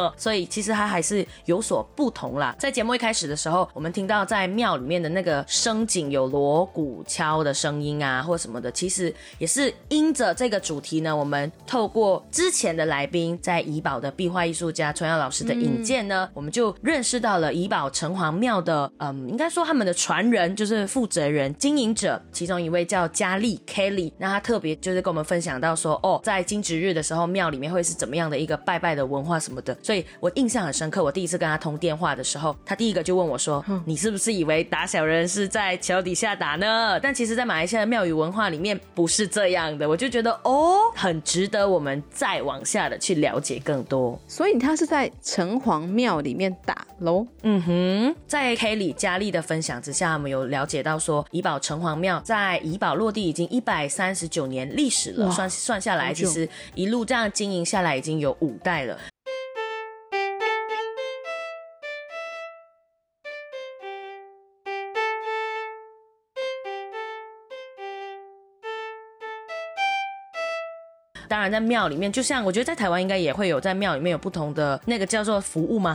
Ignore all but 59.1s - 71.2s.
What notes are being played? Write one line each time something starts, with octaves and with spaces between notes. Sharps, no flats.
C5
A4
G4
A4
A4
C5
E5
D5
E5
D5
C5
G4
G4
A4
A4
C5
G4
A4
C5
G4
A4
A4
E5
G5
E5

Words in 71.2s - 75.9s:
当然，在庙里面，就像我觉得在台湾应该也会有在庙里面有不同的那个叫做服务吗？